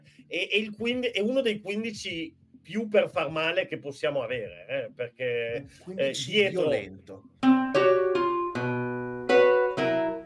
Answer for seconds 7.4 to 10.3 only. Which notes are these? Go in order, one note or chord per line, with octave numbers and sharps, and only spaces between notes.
C4
F#4 G4 C#5
F4
B2
F#4 B4 C#5
F#3 E4 A#4